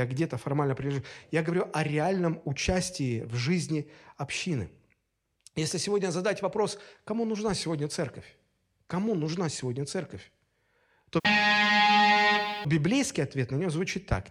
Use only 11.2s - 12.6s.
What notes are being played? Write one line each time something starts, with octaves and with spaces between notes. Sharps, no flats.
G#3